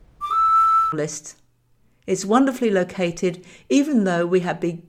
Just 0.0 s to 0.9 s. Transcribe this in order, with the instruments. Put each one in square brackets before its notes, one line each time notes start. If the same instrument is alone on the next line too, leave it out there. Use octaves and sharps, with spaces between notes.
[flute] D6
E6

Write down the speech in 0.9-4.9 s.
list. It's wonderfully located, even though we had be-